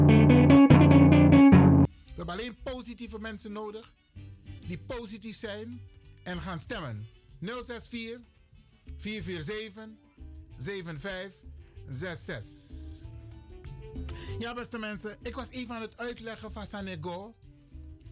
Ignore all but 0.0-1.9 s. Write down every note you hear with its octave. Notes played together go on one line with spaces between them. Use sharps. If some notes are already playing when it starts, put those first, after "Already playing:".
Already playing: F2 D3
A3
B3
C#4
F2 D3 B3
D4
C#4
D4
C#4
F2 C#3 F#3